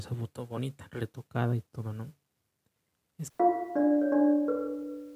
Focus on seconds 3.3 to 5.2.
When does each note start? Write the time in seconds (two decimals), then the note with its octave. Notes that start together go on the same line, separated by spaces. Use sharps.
3.40 F4 F5
3.75 D4 D5
4.01 C#5
4.12 D4 D5
4.48 B4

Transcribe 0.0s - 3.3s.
esa foto bonita, retocada y todo, ¿no? Es